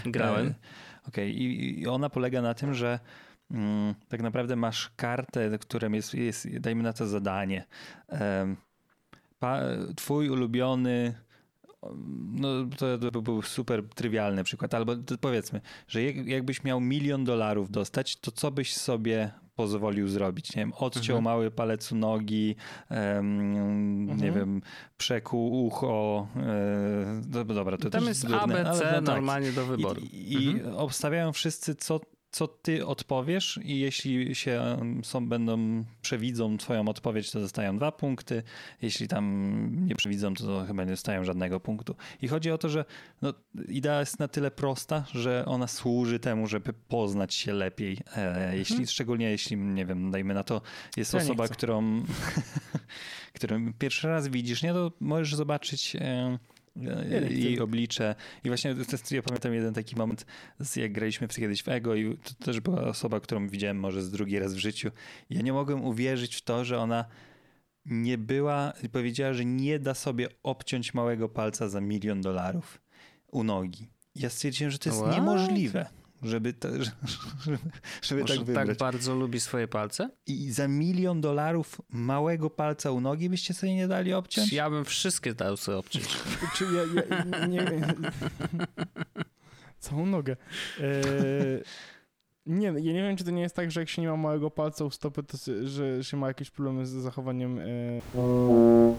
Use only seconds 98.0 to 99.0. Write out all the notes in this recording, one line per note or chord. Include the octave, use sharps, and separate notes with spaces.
B2
A#2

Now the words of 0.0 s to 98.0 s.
Grałem. E, Okej, okay. i ona polega na tym, że mm, tak naprawdę masz kartę, którą jest, jest, dajmy na to zadanie. Um, pa, twój ulubiony no to, to był super trywialny przykład, albo powiedzmy, że jakbyś miał milion dolarów dostać, to co byś sobie pozwolił zrobić? Nie wiem, odciął mhm. mały palec u nogi, um, mhm. nie wiem, przekuł ucho. E, dobra, to Tam też jest ABC ale, no, tak. normalnie do wyboru. I, i mhm. obstawiają wszyscy, co co ty odpowiesz i jeśli się są, będą, przewidzą twoją odpowiedź, to dostają dwa punkty. Jeśli tam nie przewidzą, to chyba nie dostają żadnego punktu. I chodzi o to, że no, idea jest na tyle prosta, że ona służy temu, żeby poznać się lepiej. E, jeśli, hmm. Szczególnie jeśli, nie wiem, dajmy na to, jest ja osoba, którą, którą pierwszy raz widzisz, nie, to możesz zobaczyć... E, jej oblicze. I właśnie ja pamiętam jeden taki moment, jak graliśmy kiedyś w Ego i to też była osoba, którą widziałem może z drugi raz w życiu. Ja nie mogłem uwierzyć w to, że ona nie była, powiedziała, że nie da sobie obciąć małego palca za milion dolarów u nogi. Ja stwierdziłem, że to jest What? niemożliwe żeby, to, żeby, żeby tak wybrać. tak bardzo lubi swoje palce? I za milion dolarów małego palca u nogi byście sobie nie dali obciąć? Ja bym wszystkie dał sobie obciąć. Czy ja, ja nie wiem. Całą nogę. Eee, nie, ja nie wiem, czy to nie jest tak, że jak się nie ma małego palca u stopy, to że się ma jakieś problemy z zachowaniem e,